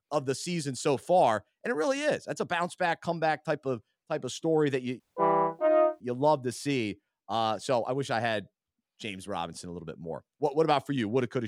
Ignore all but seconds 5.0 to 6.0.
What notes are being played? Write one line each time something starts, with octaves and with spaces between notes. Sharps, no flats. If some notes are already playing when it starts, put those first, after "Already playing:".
E3 G3 E4 B4
D#4 F4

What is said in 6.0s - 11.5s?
you love to see. Uh, so I wish I had James Robinson a little bit more. What what about for you? Woulda, coulda,